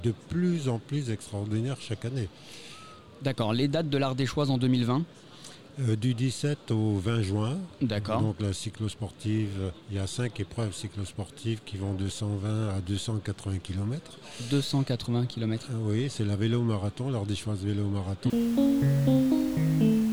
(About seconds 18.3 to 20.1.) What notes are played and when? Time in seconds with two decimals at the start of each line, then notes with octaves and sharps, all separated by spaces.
18.33 A#3
18.57 C#4
18.82 C#3
19.07 C4
19.32 D#4
19.57 D#3
19.81 A3